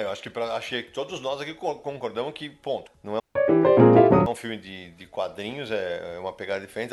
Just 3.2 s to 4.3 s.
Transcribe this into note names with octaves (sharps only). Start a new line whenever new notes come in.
C#5 D5
E3 G4
G4 C5 D5
A#2 F3 G#3 C4 G#4 A#4
E4 F4 G4 A4 E5 F5
D#1 G2 F#3 D#6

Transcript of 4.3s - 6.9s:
um filme de, de quadrinhos, é, é uma pegada diferente.